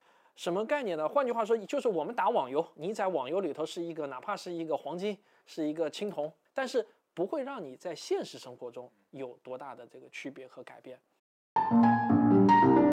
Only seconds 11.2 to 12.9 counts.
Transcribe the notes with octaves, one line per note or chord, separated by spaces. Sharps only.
A5
A#2
G#5
A#1
G3
A#5
C2
D4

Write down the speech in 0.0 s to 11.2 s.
什么概念呢？换句话说，就是我们打网游，你在网游里头是一个哪怕是一个黄金，是一个青铜，但是不会让你在现实生活中有多大的这个区别和改变。